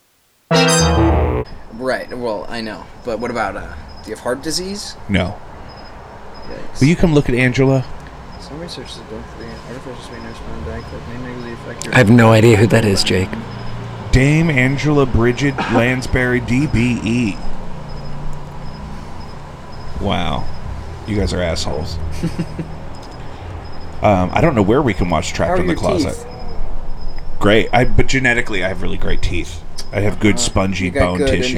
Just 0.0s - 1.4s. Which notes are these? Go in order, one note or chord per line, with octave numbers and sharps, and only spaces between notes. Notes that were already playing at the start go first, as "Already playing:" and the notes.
E3 C4 A#4 E5
D#6 G6
D#2
A2
B1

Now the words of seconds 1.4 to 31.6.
Right. Well, I know, but what about uh? Do you have heart disease? No. Yikes. Will you come look at Angela? Some researchers have done for the artificial sweeteners found Diet Coke may negatively affect your. I have no idea who that is, Jake. Dame Angela Bridget Lansbury DBE. Wow. You guys are assholes. um, I don't know where we can watch Trapped in the Closet. teeth? Great. I but genetically I have really great teeth. I have good spongy Uh-huh. Got bone good tissue.